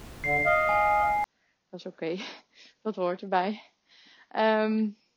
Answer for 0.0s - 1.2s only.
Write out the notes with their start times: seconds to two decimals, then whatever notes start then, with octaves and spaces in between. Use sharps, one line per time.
0.24 D3 C7
0.45 D#5 F5
0.69 G#5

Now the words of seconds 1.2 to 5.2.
Dat is oké. Dat hoort erbij. Um,